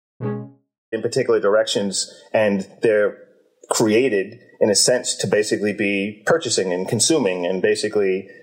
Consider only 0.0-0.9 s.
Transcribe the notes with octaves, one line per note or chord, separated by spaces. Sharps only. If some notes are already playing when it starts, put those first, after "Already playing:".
B2 G#3 C#4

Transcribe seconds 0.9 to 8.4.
in particular directions and they're created in a sense to basically be purchasing and consuming and basically